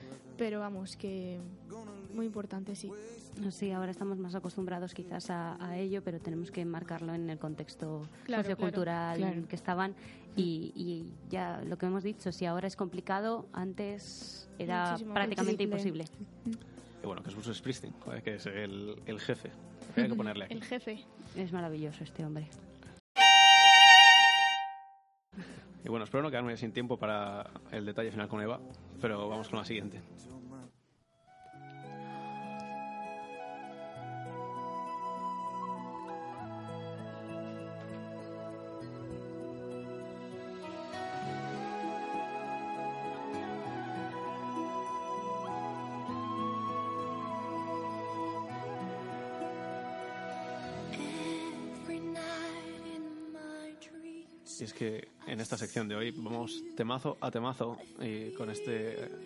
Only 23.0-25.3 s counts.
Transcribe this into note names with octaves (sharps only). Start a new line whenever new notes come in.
G5 A#5